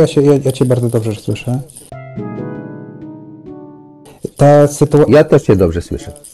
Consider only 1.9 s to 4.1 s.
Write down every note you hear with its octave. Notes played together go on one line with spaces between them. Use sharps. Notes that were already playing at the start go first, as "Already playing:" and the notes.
C3 E5 F5
A#2 F#3 G#3 A3 D#4 G#4
D3 B3 D#4 E4 F#4 B4
D4
D#4
D4 F#4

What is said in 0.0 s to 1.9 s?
Ja, się ja, ja Cię bardzo dobrze słyszę.